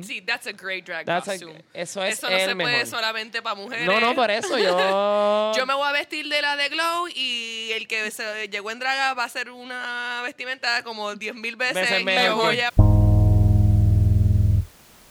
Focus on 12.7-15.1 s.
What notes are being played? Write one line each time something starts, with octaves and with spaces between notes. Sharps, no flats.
E1 G#2